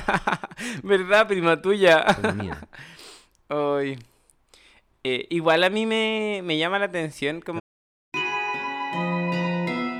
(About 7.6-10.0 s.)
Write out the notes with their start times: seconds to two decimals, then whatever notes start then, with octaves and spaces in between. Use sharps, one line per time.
8.14 F#4 G#4 B5 D#7 F#7
8.54 C#4
8.93 F3 D#5
9.32 B4 A#5
9.67 B3 E5 C7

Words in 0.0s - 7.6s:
¿Verdad, prima tuya? Son la mía. Ay. Eh, igual a mí me, me llama la atención como...